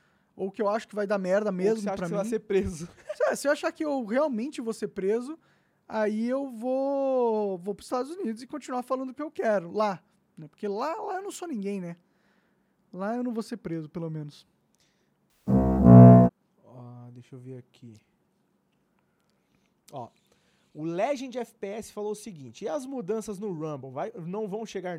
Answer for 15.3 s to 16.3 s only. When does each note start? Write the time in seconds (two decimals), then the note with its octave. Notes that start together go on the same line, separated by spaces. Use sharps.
15.47 C2
15.84 B1